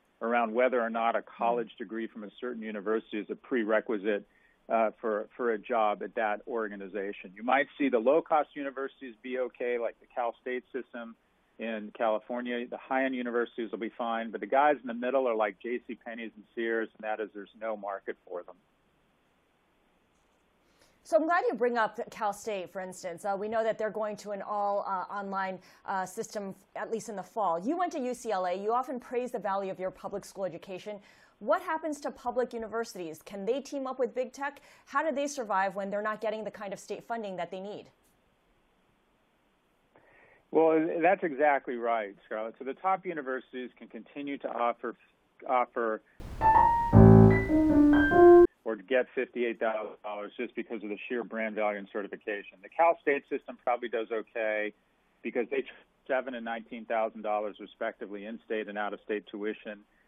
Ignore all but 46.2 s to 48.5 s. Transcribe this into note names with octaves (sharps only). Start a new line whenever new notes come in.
A5
A#5
A1
B6
D#4
D4
G6
F4